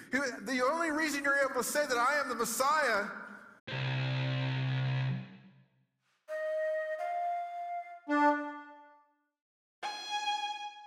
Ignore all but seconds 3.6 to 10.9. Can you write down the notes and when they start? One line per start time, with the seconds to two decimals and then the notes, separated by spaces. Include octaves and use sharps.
3.68 C2 C4
6.29 D#5
6.99 F5
8.09 D4
9.83 G#5